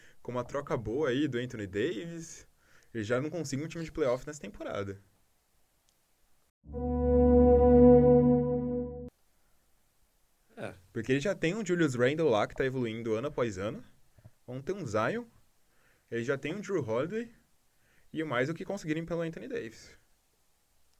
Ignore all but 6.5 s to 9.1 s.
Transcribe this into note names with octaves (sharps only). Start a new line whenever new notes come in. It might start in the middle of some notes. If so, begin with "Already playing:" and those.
D2 B3